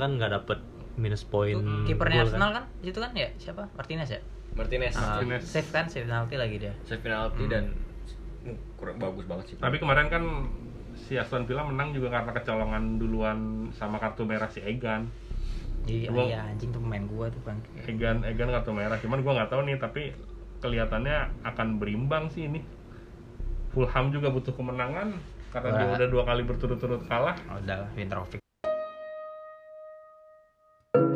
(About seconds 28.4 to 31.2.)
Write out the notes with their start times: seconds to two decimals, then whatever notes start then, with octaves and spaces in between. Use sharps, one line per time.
28.64 D#5
30.94 C#3 E3 B4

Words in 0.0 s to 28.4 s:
kan nggak dapet minus poin. Kipernya gol Arsenal kan? Itu kan ya siapa? Martinez ya? Martinez. Ah, Martinez. save kan, save penalti lagi dia. Save penalti dan uh, kurang bagus banget sih. Tapi kemarin kan si Aston Villa menang juga karena kecolongan duluan sama kartu merah si Egan. Iya, Gua- iya anjing tuh pemain gua tuh bang. Egan Egan kartu merah. Cuman gua nggak tahu nih tapi kelihatannya akan berimbang sih ini. Fulham juga butuh kemenangan karena dia Wah. udah dua kali berturut-turut kalah. Oh, udah lah, Mitrovic